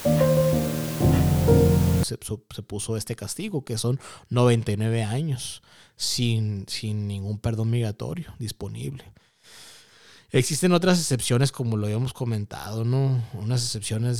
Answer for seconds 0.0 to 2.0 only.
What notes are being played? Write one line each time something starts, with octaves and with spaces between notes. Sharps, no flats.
D#2 D#3 A#3 D4 D5
C5
C5
D#2 D#3 A#3 D4
F1 F2 D3
F1 F2 D3 A#4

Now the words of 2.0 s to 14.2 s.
se, puso este castigo, que son 99 años sin, sin ningún perdón migratorio disponible. Existen otras excepciones, como lo habíamos comentado, ¿no? Unas excepciones